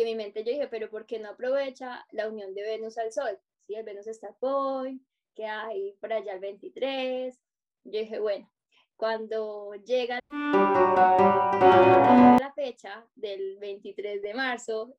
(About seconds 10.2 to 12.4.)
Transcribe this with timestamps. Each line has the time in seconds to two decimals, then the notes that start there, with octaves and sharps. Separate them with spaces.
10.31 D4
10.53 G3 G4
10.74 F#3 F#4
10.96 F#3 F#4
11.18 G3 G4
11.53 G4
11.61 F#3 C#4 F#4
11.72 A#2 A#3
11.82 B2
11.94 C#3
12.04 D3 B3
12.18 D3